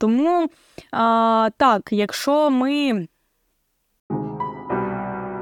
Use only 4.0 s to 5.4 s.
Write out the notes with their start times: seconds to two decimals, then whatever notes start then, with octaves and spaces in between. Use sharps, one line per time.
4.10 D2 C3 D#3 G#3
4.40 B5
4.70 C2 B2 G3